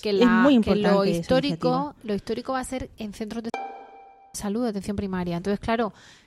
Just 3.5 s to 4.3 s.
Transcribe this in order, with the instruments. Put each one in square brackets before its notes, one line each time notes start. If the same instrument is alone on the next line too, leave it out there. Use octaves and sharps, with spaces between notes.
[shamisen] G5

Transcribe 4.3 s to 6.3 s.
salud, de atención primaria. Entonces, claro,